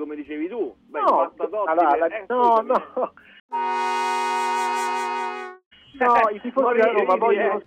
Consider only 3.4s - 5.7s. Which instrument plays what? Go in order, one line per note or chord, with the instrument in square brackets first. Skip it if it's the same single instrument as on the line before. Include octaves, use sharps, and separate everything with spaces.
[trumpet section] B3 F#4 G#4 [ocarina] A#5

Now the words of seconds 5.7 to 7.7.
no, i tifosi della Roma vogliono eh.